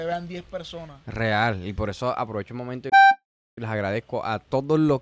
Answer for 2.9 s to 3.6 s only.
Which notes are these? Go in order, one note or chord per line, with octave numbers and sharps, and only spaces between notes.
G5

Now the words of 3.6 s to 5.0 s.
y les agradezco a todos los